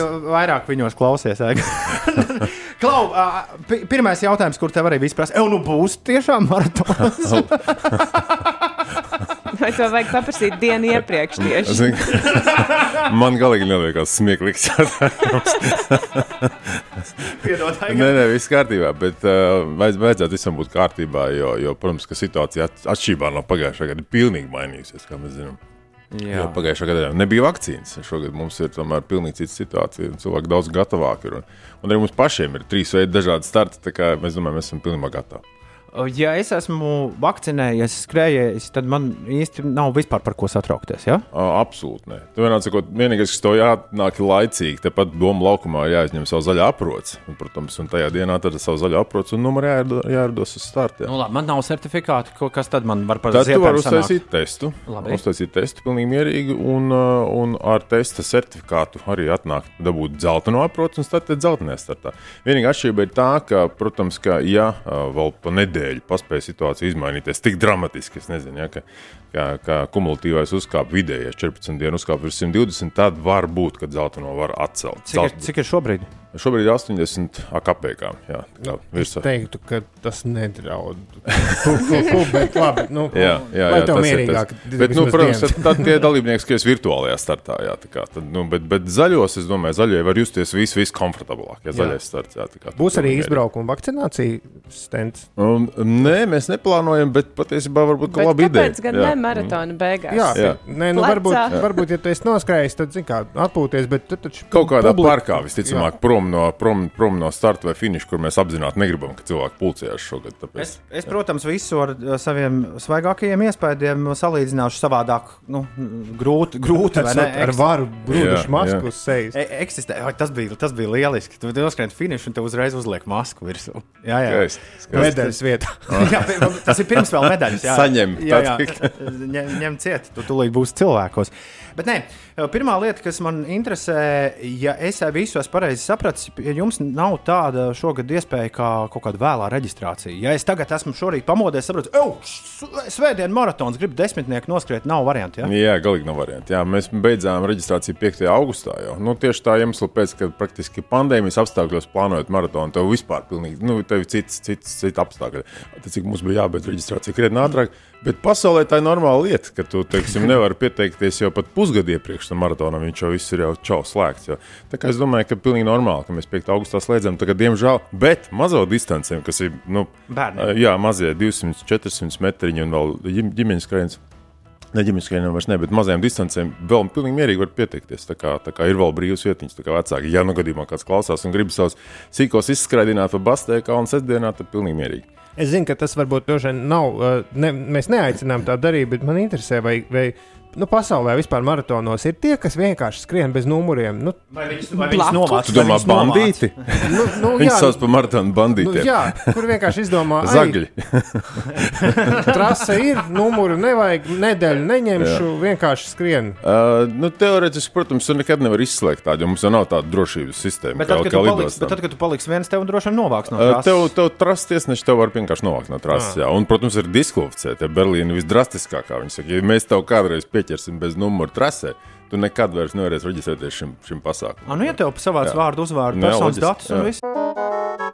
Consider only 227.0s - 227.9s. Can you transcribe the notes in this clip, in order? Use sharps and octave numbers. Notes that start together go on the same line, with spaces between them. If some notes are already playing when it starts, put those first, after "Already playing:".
B3
G#3 D4 D#4
G#3 B3 F#5
F#4 A4
G3 A4 C#5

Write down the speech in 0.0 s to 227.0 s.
tu vairāk viņos klausies. Klau, pi- pirmais jautājums, kur tev arī viss prasa, jau nu būs tiešām maratons. Vai to vajag paprasīt dienu iepriekš tieši? Zini, Man galīgi neliekas smieklīgs jautājums. Nē, nē, viss kārtībā. Bet uh, vajadz, vajadzētu visam būt kārtībā, jo, jo protams, ka situācija at- atšķirībā no pagājušā gada ir pilnīgi mainījusies, kā mēs zinām. Jā. Jo pagājušā gadā nebija vakcīnas. Šogad mums ir tomēr pilnīgi cita situācija. Cilvēki daudz gatavāki ir. Un, un arī mums pašiem ir trīs veidi dažādi starti. tā kā Mēs domājam, mēs esam pilnībā gatavi. Ja es esmu vakcinējies, skrējējis, tad man īsti nav vispār par ko satraukties. Ja? Absolūti nē. Tu vienā sakot, vienīgais, kas tev jānāk ir laicīgi, tepat doma laukumā jāizņem savu zaļo aproci. Un, protams, un tajā dienā tad savu zaļo aproci un numuru jāierados uz starta. Nu, labi, man nav certifikāta, ko- kas tad man var par Tad tu vari sanākt? uztaisīt testu. Labi. Uztaisīt testu pilnīgi mierīgi, un, un ar testa certifikātu arī atnāk dabūt dzelteno aproci un startēt dzeltenajā startā. Vienīgā atšķirība ir tā, ka, protams, ka, ja vēl pa nedēļu paspēja situācija izmainīties tik dramatiski, es nezinu, ja, ka, ka, ka kumulatīvais uzkāpa vidējais 14 dienu uzkāpa virs 120, tad var būt, ka dzelteno var atcelt. Cik ir, cik ir šobrīd? Šobrīd ir 80 akapēkā. Jā, tā kā Es teiktu, ka tas nedraud. Bet labi, nu, Jā, jā, jā tas ir tas. Bet, nu, protams, diena. tad, tad tie dalībnieki skries virtuālajā startā. Jā, kā, tad, nu, bet, bet zaļos, es domāju, zaļie var justies vis, viskomfortablāk. Ja zaļais starts, jā, kā, Būs arī izbraukuma vakcinācija stends. Um, nē, mēs neplānojam, bet patiesībā varbūt ka Bet laba ideja. kāpēc gan Jā. ne maratona beigās? Jā, Jā. Nē, nu, varbūt, varbūt, ja tu esi noskrējis, tad, zini, kā atpūties, bet tu taču Kaut kādā parkā visticamāk, prom no, prom, prom no starta vai finiša, kur mēs apzināti negribam, ka cilvēki pulcējās šogad. Tāpēc... Es, es, protams, visu ar saviem svaigākajiem iespējām salīdzināšu savādāk. Nu, grūti, grūti vai ne? Ar varu Jā, brūdušu masku jā. uz sejas. E eksistē, Ai, tas, bija, tas bija lieliski. Tu noskrien finišu un te uzreiz uzliek masku virsū. Jā, jā. Skaisti, skaisti. Medaļas vietā. jā, pi- tas ir pirms vēl medaļas. Jā, Saņem, jā, jā. ņem, ņem ciet, tu tūlīt būsi cilvēkos. Bet nē, pirmā lieta, kas man interesē, ja es visu esmu pareizi sapratis, ja jums nav tāda šogad iespēja kā kaut kāda vēlā reģistrācija. Ja es tagad esmu šorīt pamodies, saprotu, ej, svētdien maratons, gribu desmitnieku noskriet, nav variantu. Ja? Jā, galīgi nav variantu. Jā, mēs beidzām reģistrāciju 5. augustā. Jau. Nu, tieši tā iemesla pēc, ka praktiski pandēmijas apstākļos plānojot maratonu, tev vispār pilnīgi, nu, tev cits, cits, cits apstākļi. Tad, cik mums bija jābeidz reģistrācija krietni ātrāk. Bet pasaulē tā ir normāla lieta, ka tu, teiksim, nevari pieteikties jau pat pusgadu iepriekš tam maratonam. Viņš jau viss ir jau čau slēgts. Jau. Tā kā es domāju, ka pilnīgi normāli, ka mēs 5. augustā slēdzam, tagad, diemžēl, bet mazo distancēm, kas ir, nu, Bērniem. jā, mazie 200, 400 metriņi un vēl ģim- ģimenes skrējiens. Ne ģimenes skrējienam vairs ne, bet mazajām distancēm vēl pilnīgi mierīgi var pieteikties. Tā kā, tā kā ir vēl brīvas vietiņas, tā kā vecāki, ja nu gadījumā kāds klausās un grib savus sīkos izskraidināt pa bastēkā un sestdienā, tad pilnīgi mierīgi. Es zinu, ka tas varbūt nav. uh, Ne, mēs neaicinām tā darīt, bet man interesē, vai, vai nu, pasaulē vispār maratonos ir tie, kas vienkārši skrien bez numuriem. Nu, Vai viņus, vai viņus nomāc? Tu domā, bandīti? nu, nu, Viņi jā, sauc par maratonu nu, bandītiem. jā, kur vienkārši izdomā, "Ai, Zagļi. trase ir, numuru nevajag, nedēļu neņemšu, vienkārši skrienu. Uh, nu, teorētiski, protams, tu nekad nevar izslēgt tādu, jo mums jau nav tāda drošības sistēma. Bet tad, kad tu paliksi, bet tad, kad tu paliksi viens, tev droši vien novāks no Uh, trases. Tev, tev trases tiesneši tev var vienkārši novākt no trases. Ah. Jā. Un, protams, ir diskvalificēta. Ja Berlīna visdrastiskākā. Viņi saka, ja mēs tev kādreiz pieķersim bez numura trasē, tu nekad vairs nevarēsi reģistrēties šim, šim pasākumam. Ah, nu, ja tev savāc Jā. vārdu, uzvārdu, Jā, personas datus un jā, viss.